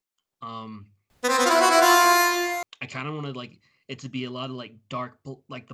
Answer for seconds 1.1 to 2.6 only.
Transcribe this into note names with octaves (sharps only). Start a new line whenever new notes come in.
B3
C4
B3
F4
E4
F#4
E4
F4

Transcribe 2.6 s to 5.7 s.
I kind of wanted like it to be a lot of like dark, like the